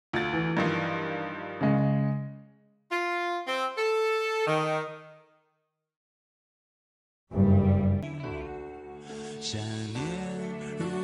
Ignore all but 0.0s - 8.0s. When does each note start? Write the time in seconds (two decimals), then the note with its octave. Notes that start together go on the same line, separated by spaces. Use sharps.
0.13 D2 F4 A6
0.33 E3
0.57 G2 D#3 F3
1.61 C#3 G#3
2.91 F4
3.47 C4
3.77 A4
4.47 D#3
7.32 F#1 G2 G3